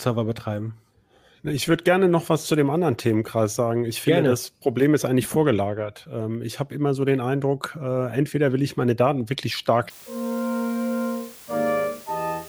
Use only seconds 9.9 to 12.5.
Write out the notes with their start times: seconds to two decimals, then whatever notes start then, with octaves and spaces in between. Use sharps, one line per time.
10.08 A#3 A#4 C5
11.50 D#2 G#2 A#3 D5
12.08 E2 G4 D#5 A5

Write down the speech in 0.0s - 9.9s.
Server betreiben? Ich würde gerne noch was zu dem anderen Themenkreis sagen. Ich finde, gerne. das Problem ist eigentlich vorgelagert. Ähm, ich habe immer so den Eindruck, äh, entweder will ich meine Daten wirklich stark